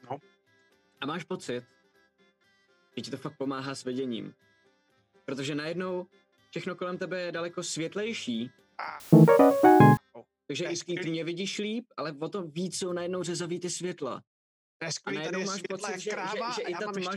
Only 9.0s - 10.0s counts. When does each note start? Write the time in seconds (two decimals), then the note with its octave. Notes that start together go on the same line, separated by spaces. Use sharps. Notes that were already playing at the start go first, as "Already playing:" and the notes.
9.12 D#3 E3 A3
9.28 A#4 C#5 D5
9.39 C#4 B4 D5 D#5 F#5
9.51 C#5
9.63 D#4 F#4 F#5 G#5
9.80 B2 D3 G#3 G#5 C6 G#6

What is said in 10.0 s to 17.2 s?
takže i skvělý. klidně vidíš líp, ale o to víc jsou najednou řezavý ty světla. A najednou je máš světla pocit, že, že, kráva že a i ta tma, ještě...